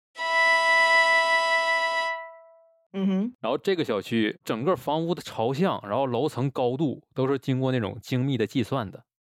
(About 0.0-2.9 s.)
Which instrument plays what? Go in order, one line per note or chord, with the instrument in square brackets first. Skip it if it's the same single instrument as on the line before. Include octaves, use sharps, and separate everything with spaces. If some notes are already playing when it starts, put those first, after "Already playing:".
[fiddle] E5 B5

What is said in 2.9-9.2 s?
嗯哼，然后这个小区整个房屋的朝向，然后楼层高度都是经过那种精密的计算的，